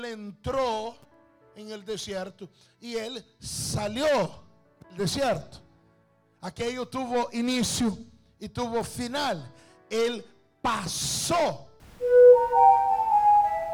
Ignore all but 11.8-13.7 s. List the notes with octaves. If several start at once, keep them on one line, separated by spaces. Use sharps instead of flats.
B4
A#5
G5
A5
G#5
E5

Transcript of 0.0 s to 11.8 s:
entró en el desierto y él salió del desierto. Aquello tuvo inicio y tuvo final. Él pasó